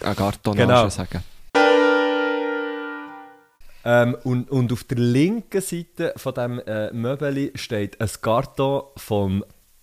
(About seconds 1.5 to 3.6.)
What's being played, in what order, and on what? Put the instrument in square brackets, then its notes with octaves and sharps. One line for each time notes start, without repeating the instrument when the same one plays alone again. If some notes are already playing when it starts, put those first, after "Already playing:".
[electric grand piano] D4 A#4 B4 G5 A5 A#5